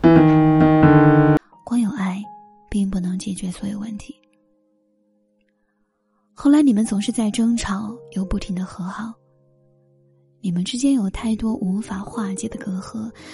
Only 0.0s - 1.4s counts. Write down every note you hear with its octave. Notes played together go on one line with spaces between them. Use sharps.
E3
D#3
D#3
D3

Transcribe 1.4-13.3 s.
光有爱，并不能解决所有问题。后来你们总是在争吵，又不停的和好。你们之间有太多无法化解的隔阂，